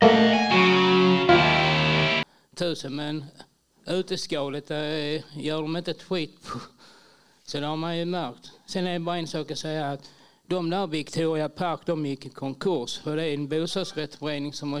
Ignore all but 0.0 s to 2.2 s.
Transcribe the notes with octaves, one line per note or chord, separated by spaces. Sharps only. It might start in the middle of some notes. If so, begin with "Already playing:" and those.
A3 A#3 D#5 F#5
G#5
C#3 F#3 F#4
D#2 E4 F4 G4